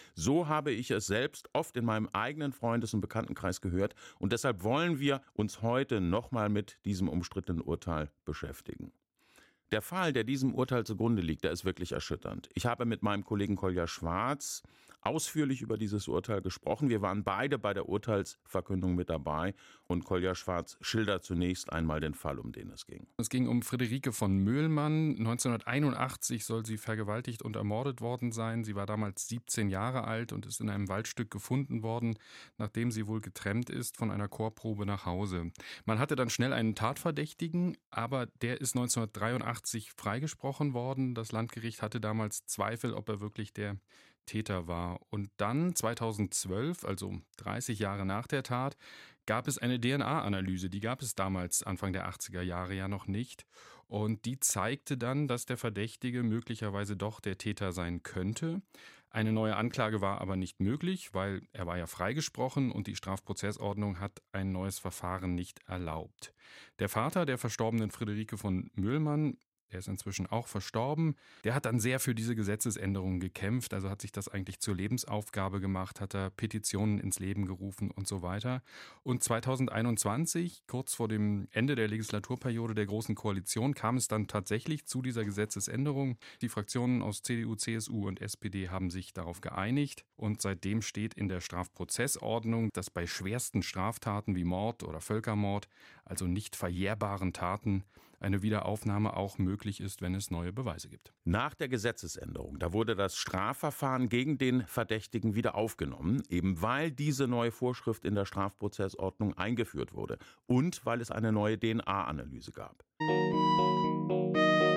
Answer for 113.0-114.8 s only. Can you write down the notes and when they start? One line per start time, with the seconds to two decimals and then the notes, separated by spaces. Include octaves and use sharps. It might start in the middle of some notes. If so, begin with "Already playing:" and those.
Already playing: D#3 A#5
113.08 F#3 A#3
113.33 D#3 B5
113.58 F#3 A#3
113.84 D#3
114.10 F#3 A#3
114.35 D#3 D#5
114.60 F#3 A#3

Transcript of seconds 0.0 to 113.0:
So habe ich es selbst oft in meinem eigenen Freundes- und Bekanntenkreis gehört und deshalb wollen wir uns heute nochmal mit diesem umstrittenen Urteil beschäftigen. Der Fall, der diesem Urteil zugrunde liegt, der ist wirklich erschütternd. Ich habe mit meinem Kollegen Kolja Schwarz ausführlich über dieses Urteil gesprochen. Wir waren beide bei der Urteilsverkündung mit dabei und Kolja Schwarz schildert zunächst einmal den Fall, um den es ging. Es ging um Friederike von Möhlmann. 1981 soll sie vergewaltigt und ermordet worden sein. Sie war damals 17 Jahre alt und ist in einem Waldstück gefunden worden, nachdem sie wohl getrennt ist von einer Chorprobe nach Hause. Man hatte dann schnell einen Tatverdächtigen, aber der ist 1983 freigesprochen worden. Das Landgericht hatte damals Zweifel, ob er wirklich der Täter war. Und dann 2012, also 30 Jahre nach der Tat, gab es eine DNA-Analyse. Die gab es damals Anfang der 80er Jahre ja noch nicht. Und die zeigte dann, dass der Verdächtige möglicherweise doch der Täter sein könnte. Eine neue Anklage war aber nicht möglich, weil er war ja freigesprochen und die Strafprozessordnung hat ein neues Verfahren nicht erlaubt. Der Vater der verstorbenen Friederike von Müllmann der ist inzwischen auch verstorben. Der hat dann sehr für diese Gesetzesänderung gekämpft, also hat sich das eigentlich zur Lebensaufgabe gemacht, hat er Petitionen ins Leben gerufen und so weiter. Und 2021, kurz vor dem Ende der Legislaturperiode der Großen Koalition, kam es dann tatsächlich zu dieser Gesetzesänderung. Die Fraktionen aus CDU, CSU und SPD haben sich darauf geeinigt und seitdem steht in der Strafprozessordnung, dass bei schwersten Straftaten wie Mord oder Völkermord, also nicht verjährbaren Taten, eine Wiederaufnahme auch möglich ist, wenn es neue Beweise gibt. Nach der Gesetzesänderung, da wurde das Strafverfahren gegen den Verdächtigen wieder aufgenommen, eben weil diese neue Vorschrift in der Strafprozessordnung eingeführt wurde und weil es eine neue DNA-Analyse gab.